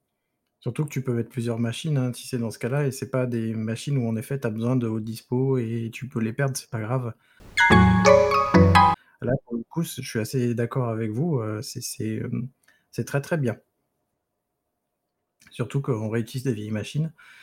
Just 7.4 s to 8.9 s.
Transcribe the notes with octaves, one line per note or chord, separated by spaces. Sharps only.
A#5 F#6 G#6 C7
E2 A2 F#3 G#5 C#6
G#4 C#5 D5 B5
C#6 D#6
F#2 E3 B4
G5 G#5 B5 C6 D#6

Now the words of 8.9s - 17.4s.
Là, pour le coup, je suis assez d'accord avec vous, euh, euh, c'est très très bien. Surtout qu'on réutilise des vieilles machines